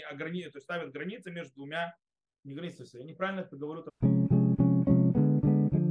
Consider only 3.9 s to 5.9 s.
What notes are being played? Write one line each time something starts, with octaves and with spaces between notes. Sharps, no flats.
C3 F3 G#3 C#4
C3 F3 G#3 C#4
C3 F3 G#3 C#4
C3 F3 G#3 C#4
D3 F3 G#3 B3
D3 F3 G#3 B3
D3 F3 G#3